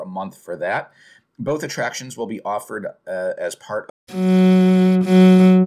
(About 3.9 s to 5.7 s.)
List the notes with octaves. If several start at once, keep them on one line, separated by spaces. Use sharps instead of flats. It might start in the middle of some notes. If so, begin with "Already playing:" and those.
F#3
F#3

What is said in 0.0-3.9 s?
a month for that. Both attractions will be offered uh, as part